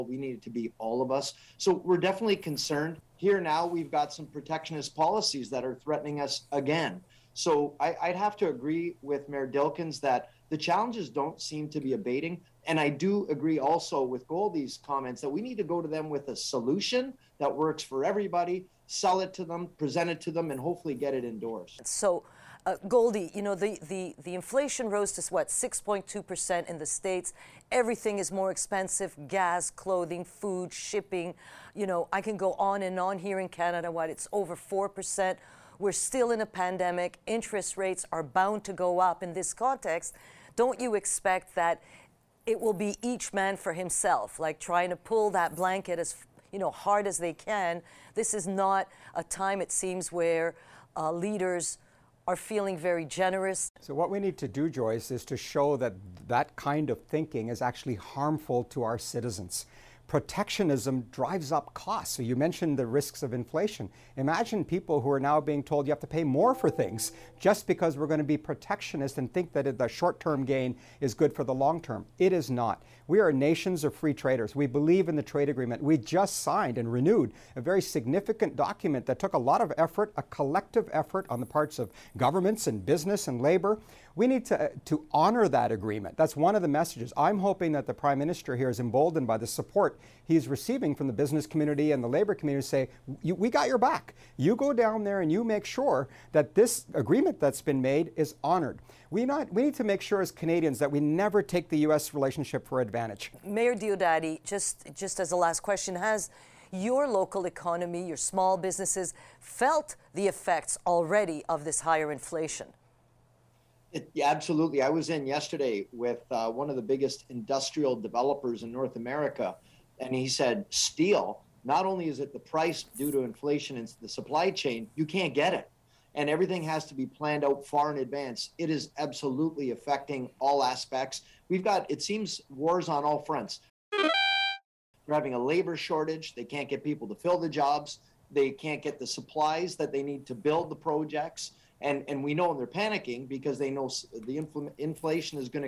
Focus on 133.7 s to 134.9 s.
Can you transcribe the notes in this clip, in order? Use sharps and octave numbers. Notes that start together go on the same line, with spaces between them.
G#4
G4
D#4
E5
G5